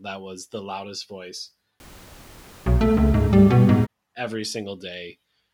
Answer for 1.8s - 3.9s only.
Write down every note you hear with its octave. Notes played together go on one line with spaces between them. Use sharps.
B1
A3
C#2
G#2
G3
B2
G#2